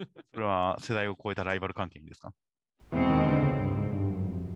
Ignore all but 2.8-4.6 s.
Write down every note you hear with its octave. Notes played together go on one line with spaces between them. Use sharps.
E2 B2 E3 G#3 C4
D#2 D#3
D2 D3
C#2 C#3
G2
G#2
G2
F#2
F2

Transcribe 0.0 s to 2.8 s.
それは世代を超えたライバル関係にですか？